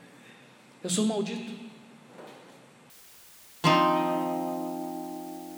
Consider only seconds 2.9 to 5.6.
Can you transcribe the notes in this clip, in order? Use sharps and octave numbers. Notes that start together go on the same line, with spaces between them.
F3 C4 D#4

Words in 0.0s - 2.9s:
Eu sou maldito.